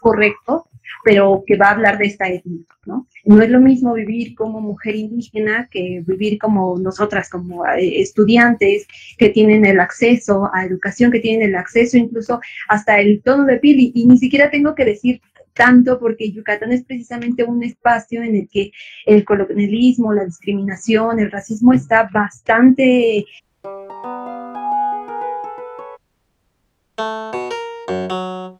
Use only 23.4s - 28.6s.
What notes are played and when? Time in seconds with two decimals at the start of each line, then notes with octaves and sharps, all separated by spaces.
23.64 G3
23.90 A#5
24.04 B3
24.26 F5
24.55 G#5
24.72 F#5
24.92 G#4
25.08 A#4
25.21 B4
25.44 A4
25.58 B4
25.79 C#5
26.98 A3
27.33 B2
27.51 A#4
27.88 F#2
28.10 F#3